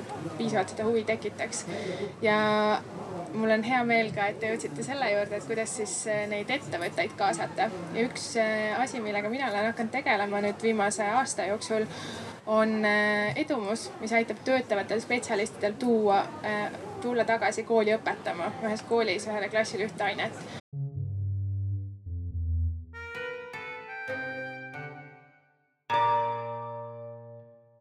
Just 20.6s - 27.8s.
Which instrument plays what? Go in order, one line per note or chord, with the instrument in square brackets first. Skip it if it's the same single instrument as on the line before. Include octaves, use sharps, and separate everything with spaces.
[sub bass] C#3
G2
F2
E2
[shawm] A#4
[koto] B4
[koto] A4 [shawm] B4
[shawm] G5
[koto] C3 C4 D#4
[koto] D3 [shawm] F#5
[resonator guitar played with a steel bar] A#2 D5